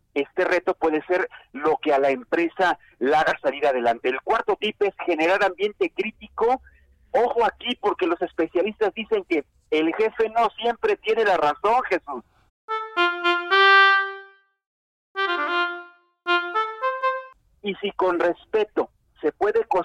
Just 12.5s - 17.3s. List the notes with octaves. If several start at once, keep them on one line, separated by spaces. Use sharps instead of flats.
A4
F4
F4
G4
G4
F4
D4
F4
F4
A4
C5
C5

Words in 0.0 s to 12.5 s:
este reto puede ser lo que a la empresa la haga salir adelante. El cuarto tip es generar ambiente crítico. Ojo aquí porque los especialistas dicen que el jefe no siempre tiene la razón, Jesús.